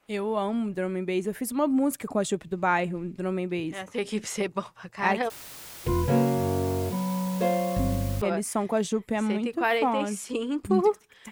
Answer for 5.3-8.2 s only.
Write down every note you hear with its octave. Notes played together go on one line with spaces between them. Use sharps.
E1 F4 B4
C#3 F#3 A#3 C#4 B4
F#2
F#3 B3
F4 C5 C#5
G1 C4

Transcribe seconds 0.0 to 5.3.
Eu amo drum and bass. Eu fiz uma música com a Jupe do bairro, drum and bass. Essa equipe ser bom pra caramba.